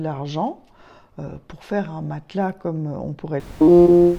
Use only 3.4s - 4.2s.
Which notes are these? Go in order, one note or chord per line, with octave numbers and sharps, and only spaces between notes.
D#3
F3
F3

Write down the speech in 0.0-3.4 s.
l'argent, pour faire un matelas comme on pourrait